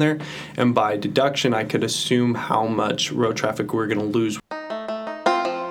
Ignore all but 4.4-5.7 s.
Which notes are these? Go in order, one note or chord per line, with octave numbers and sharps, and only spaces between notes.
D#4
A3
A3
D#4
C4 F4
F3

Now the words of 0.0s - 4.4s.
there, and by deduction, I could assume how much road traffic we were going to lose